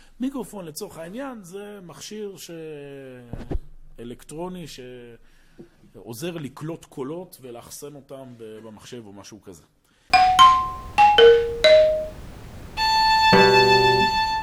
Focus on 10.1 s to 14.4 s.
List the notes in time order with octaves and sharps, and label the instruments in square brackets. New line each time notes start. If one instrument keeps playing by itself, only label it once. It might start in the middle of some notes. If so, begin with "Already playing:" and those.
[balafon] F#5
C6
G#5
A#4
D#5
[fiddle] A5
[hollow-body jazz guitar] B2 G3 B3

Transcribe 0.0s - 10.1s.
מיקרופון לצורך העניין זה מכשיר ש... אלקטרוני שעוזר לקלוט קולות ולאחסן אותם במחשב או משהו כזה.